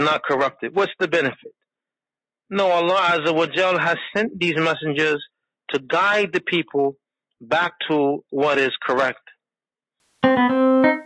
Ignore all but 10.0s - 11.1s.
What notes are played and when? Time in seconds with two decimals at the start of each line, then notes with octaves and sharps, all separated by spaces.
10.24 C4
10.37 B3
10.49 C4
10.84 D#4